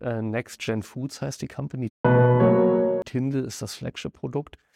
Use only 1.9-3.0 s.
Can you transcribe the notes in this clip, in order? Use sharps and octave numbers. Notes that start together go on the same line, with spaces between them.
B2 B4
F#3 A#3 C#5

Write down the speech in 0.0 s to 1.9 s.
Äh, Next Gen Foods heißt die Company.